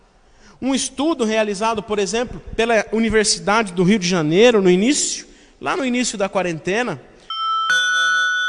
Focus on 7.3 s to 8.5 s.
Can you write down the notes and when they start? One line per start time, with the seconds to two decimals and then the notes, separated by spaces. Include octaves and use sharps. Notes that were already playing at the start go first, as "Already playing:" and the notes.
Already playing: E6
7.70 F#6